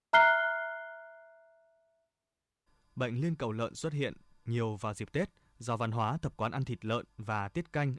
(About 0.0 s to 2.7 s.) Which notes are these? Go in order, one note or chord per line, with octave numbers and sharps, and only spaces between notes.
E5 A#5 F6 F#6 C7 G7